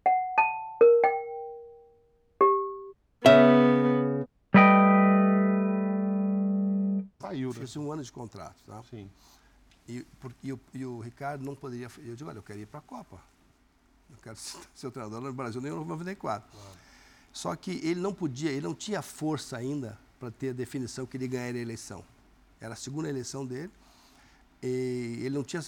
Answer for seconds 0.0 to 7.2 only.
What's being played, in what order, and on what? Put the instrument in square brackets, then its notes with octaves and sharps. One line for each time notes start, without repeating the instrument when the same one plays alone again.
[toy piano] F#5
A5
A#4
G5
G4
[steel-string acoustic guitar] C#3 [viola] B3 [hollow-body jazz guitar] E5
[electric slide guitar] G3 A3 B4 D#5 G5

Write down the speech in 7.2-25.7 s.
saiu, né? fiz um ano de contrato. Tá? Sim. E, por- e o, e o Ricardo não poderia. Eu digo, olha, eu quero ir para a Copa. Eu quero ser, o treinador no Brasil nem no 94. Só que ele não podia, ele não tinha força ainda para ter a definição que ele ganharia a eleição. Era a segunda eleição dele. E ele não tinha.